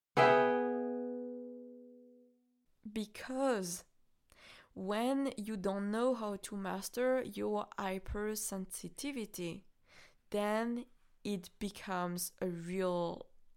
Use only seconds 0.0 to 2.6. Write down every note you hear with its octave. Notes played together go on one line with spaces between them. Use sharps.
B3 G#4 E5 G5